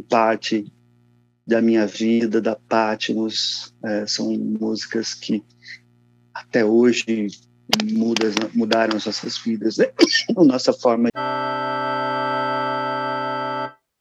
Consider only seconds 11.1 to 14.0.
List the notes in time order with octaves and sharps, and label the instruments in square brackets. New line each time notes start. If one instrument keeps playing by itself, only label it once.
[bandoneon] C3 D4 E5 G6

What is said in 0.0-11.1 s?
parte da minha vida, da Patmos, é, são músicas que até hoje mudas, mudaram as nossas vidas, né? a nossa forma